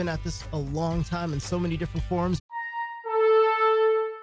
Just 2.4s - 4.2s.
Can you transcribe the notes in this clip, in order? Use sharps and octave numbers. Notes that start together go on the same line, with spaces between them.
A#5
A4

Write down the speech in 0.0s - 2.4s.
been at this a long time in so many different forms.